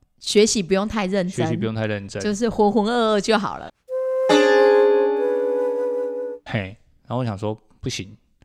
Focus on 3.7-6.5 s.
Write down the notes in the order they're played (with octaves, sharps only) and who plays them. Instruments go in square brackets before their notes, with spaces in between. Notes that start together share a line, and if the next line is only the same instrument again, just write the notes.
[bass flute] C5
[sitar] C#4 D4 G#4
[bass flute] B4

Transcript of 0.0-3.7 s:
学习不用太认真，学习不用太认真，就是浑浑噩噩就好了。